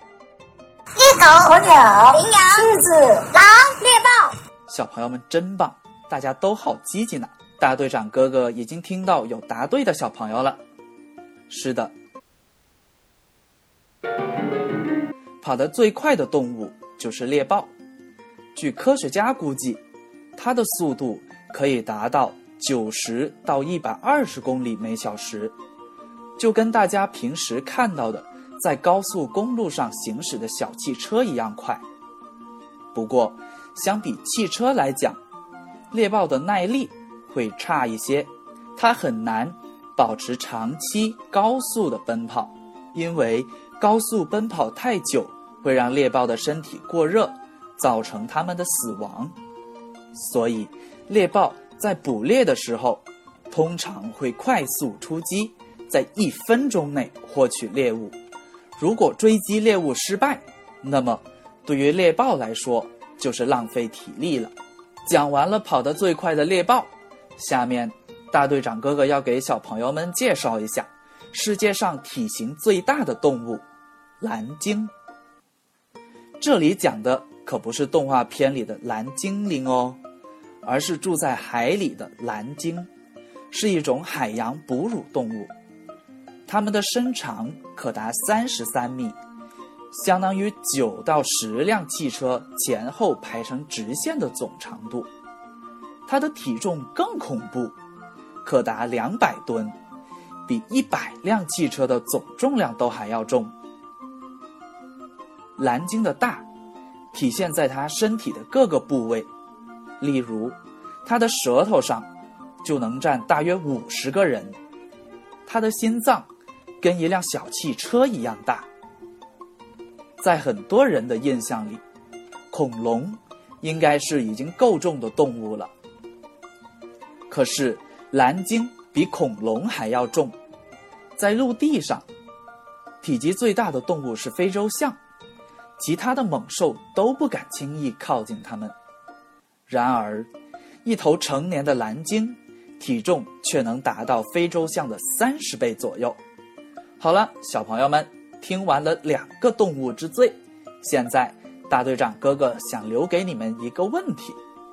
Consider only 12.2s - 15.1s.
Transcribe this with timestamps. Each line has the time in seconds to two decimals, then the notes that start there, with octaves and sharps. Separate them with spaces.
14.04 F#4 A#4 D5 F5
14.18 D2 B2 B3 G4 F5
14.36 D3 F#3 A3 A#3 D4 G#4
14.52 G#4 C#5 F#5
14.69 A2 C3 E3 D#4 F#4
14.85 D4 D#4